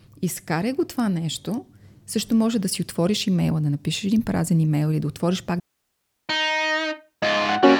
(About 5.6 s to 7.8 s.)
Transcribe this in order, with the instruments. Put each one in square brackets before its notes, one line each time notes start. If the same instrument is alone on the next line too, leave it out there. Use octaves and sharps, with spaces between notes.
[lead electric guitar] D#4
[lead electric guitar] G#2 F4 [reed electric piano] D#5
[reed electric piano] F#5
[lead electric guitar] F2 G3 [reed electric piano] A#3 C#4 F#4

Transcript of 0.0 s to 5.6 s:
изкарай го това нещо, също може да си отвориш имейла, да напишеш един празен имейл или да отвориш пак